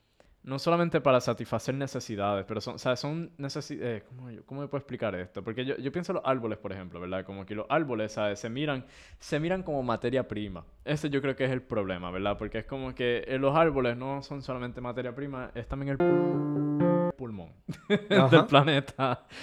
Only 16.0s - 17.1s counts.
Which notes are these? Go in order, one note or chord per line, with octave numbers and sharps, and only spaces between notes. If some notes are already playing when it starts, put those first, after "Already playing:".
Already playing: F3 F4
D3
D3
D3
F3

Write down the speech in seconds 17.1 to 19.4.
pulmón del planeta.